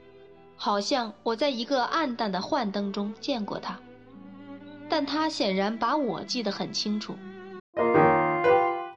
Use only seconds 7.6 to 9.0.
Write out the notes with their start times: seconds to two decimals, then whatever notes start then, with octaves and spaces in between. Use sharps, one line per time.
7.77 A#3 F4 D#5
7.94 D#3 A#3 C#4
8.44 G4 B4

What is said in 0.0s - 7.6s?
好像我在一个暗淡的幻灯中见过他，但他显然把我记得很清楚，